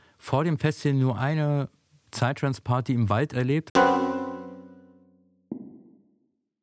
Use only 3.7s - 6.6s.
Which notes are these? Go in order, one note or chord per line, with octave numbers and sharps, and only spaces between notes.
F#2 C4 B4 F#5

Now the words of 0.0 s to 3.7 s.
vor dem Festival nur eine Zeitrance-Party im Wald erlebt.